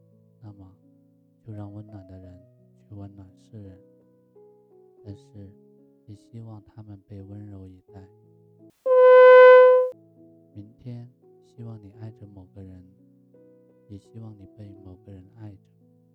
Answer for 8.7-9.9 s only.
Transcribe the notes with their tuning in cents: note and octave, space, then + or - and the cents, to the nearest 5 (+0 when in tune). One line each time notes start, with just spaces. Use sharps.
B4 +45